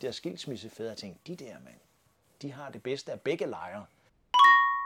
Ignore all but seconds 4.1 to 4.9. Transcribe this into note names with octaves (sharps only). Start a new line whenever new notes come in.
B5
C#6
A#6